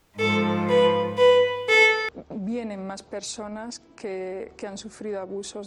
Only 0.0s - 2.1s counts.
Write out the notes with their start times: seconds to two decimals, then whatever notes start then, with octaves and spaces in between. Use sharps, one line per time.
0.18 G#2 F3 A4
0.68 B4
1.18 B4
1.68 A4